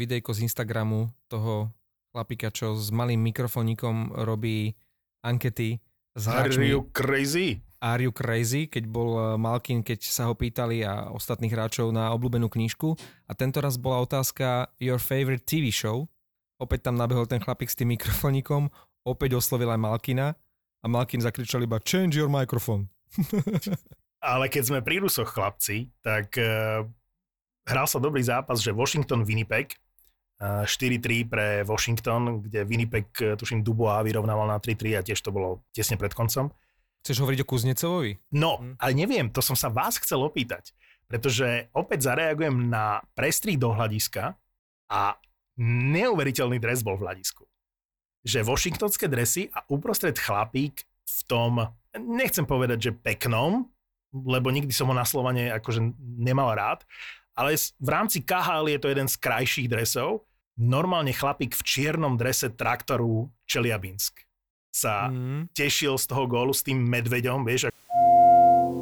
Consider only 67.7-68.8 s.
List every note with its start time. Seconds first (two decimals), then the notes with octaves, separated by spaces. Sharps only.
67.91 F2 C3 F3 B3 F5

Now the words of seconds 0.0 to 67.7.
videjko z Instagramu toho chlapika, čo s malým mikrofónikom robí ankety s Are hráčmi. you crazy? Are You Crazy, keď bol eh, Malkin, keď sa ho pýtali a ostatných hráčov na obľúbenú knížku. A tento raz bola otázka Your favorite TV show. Opäť tam nabehol ten chlapík s tým mikrofonikom, opäť oslovil aj Malkina a Malkin zakričal iba Change your microphone. Ale keď sme pri Rusoch, chlapci, tak uh, hral sa dobrý zápas, že Washington-Winnipeg, uh, 4-3 pre Washington, kde Winnipeg, eh, tuším, Dubois vyrovnával na 3-3 a tiež to bolo tesne pred koncom. Chceš hovoriť o Kuznecevovi? No, Hm. ale neviem, to som sa vás chcel opýtať, pretože opäť zareagujem na prestrih do hľadiska a neuveriteľný dres bol v hľadisku. Že washingtonské dresy a uprostred chlapík v tom, nechcem povedať, že peknom, lebo nikdy som ho na Slovane akože nemal rád, ale v rámci KHL je to jeden z krajších dresov. Normálne chlapík v čiernom drese traktoru Čeliabinsk sa Mm. tešil z toho gólu s tým medveďom, vieš,